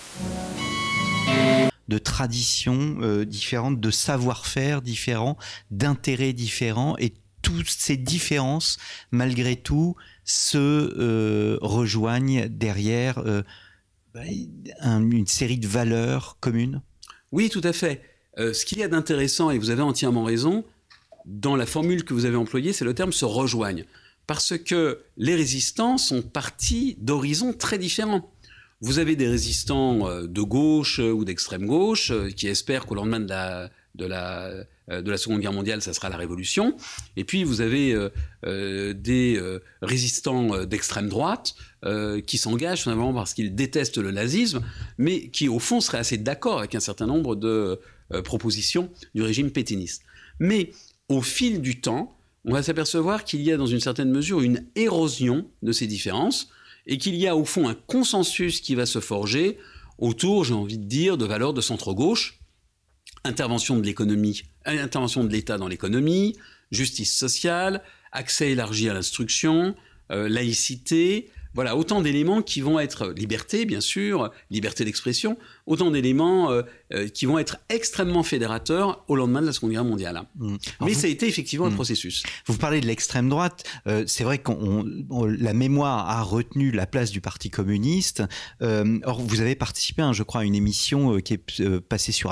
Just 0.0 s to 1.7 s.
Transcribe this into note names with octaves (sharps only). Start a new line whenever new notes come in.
G1 D2 F#3
A#2 B5 C#6
A1 G3
C#2 G#3 A3 C4 G4 E5